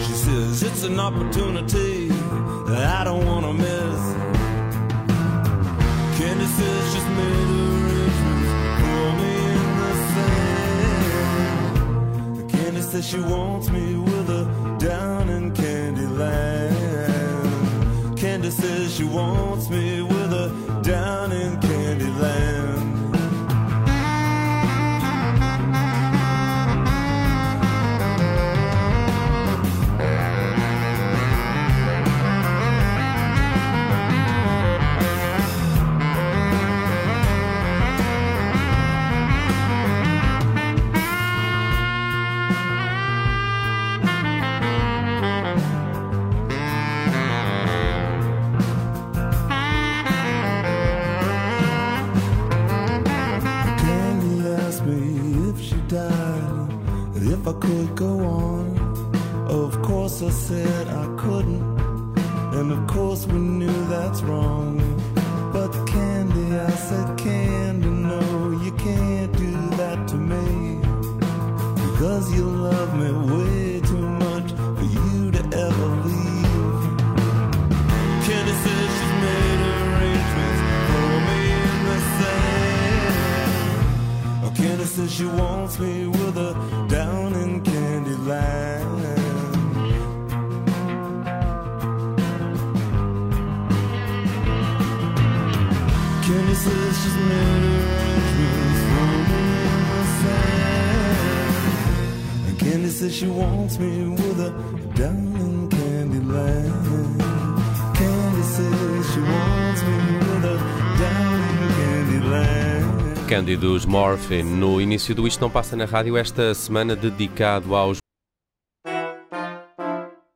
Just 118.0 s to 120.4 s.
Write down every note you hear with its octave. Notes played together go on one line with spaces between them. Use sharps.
E3 E4 F#4
F3 D#4 F4
F3 D4 E4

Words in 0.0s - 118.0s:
She says it's an opportunity that I don't want to miss. Candy says she's made arrangements for me in the sand. Candy says she wants me with her down in Candyland. Candy says she wants me with her down in Candyland. If I could go on. Of course, I said I couldn't, and of course, we knew that's wrong. But Candy, I said, Candy, no, you can't do that to me. Because you love me way too much for you to ever leave. Candy says she's made arrangements for me in the sand. Candy says she wants me with her says she wants me with her Candy dos Morphin, no início do Isto Não Passa na Rádio, esta semana dedicado aos